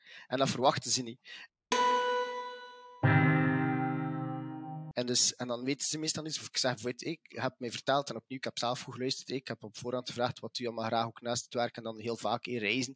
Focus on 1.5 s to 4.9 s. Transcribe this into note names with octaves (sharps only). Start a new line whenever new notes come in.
B4
C3 D#3 C4